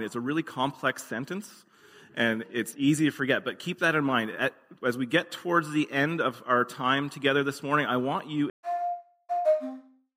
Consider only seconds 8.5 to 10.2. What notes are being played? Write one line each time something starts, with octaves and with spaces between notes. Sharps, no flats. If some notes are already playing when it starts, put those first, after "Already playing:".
F5
F5
D#5
C4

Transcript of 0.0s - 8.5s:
It's a really complex sentence and it's easy to forget, but keep that in mind. As we get towards the end of our time together this morning, I want you,